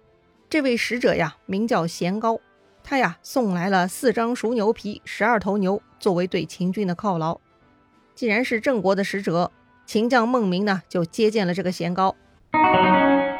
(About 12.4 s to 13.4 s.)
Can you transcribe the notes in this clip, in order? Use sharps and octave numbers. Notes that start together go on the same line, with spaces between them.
D#4
F#4
F#3
D#4
C#4